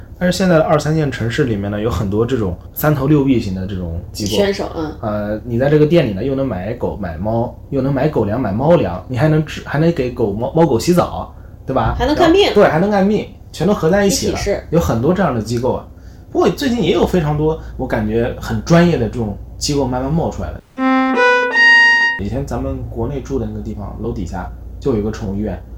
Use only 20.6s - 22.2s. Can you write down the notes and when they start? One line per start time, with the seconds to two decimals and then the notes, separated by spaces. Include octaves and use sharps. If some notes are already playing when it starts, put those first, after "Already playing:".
20.79 C4
21.16 B4
21.53 A#5